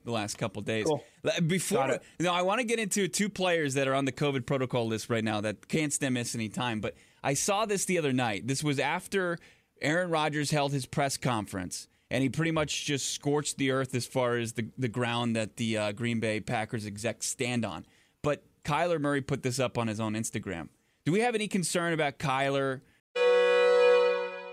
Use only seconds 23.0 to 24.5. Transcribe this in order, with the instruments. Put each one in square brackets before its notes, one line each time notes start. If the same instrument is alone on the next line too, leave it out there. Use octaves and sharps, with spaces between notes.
[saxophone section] F#3 B4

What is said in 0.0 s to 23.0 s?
the last couple days. Cool. Before, know, I want to get into two players that are on the COVID protocol list right now that can't stand miss any time. But I saw this the other night. This was after Aaron Rodgers held his press conference. And he pretty much just scorched the earth as far as the, the ground that the uh, Green Bay Packers execs stand on. But Kyler Murray put this up on his own Instagram. Do we have any concern about Kyler